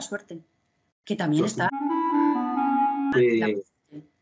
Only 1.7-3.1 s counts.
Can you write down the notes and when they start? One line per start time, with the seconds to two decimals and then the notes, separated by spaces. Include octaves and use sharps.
1.72 C#4
1.81 D4
1.90 E4
2.13 D4
2.35 B3
2.57 C#4
2.78 C#4